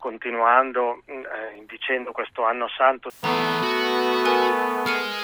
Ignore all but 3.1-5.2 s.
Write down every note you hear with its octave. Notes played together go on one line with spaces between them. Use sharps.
E3 A3 B3 D5 A#5
F#4
A#4 B4 G#5
G#3 F6 C#7 D#7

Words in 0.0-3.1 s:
continuando, eh, dicendo questo anno santo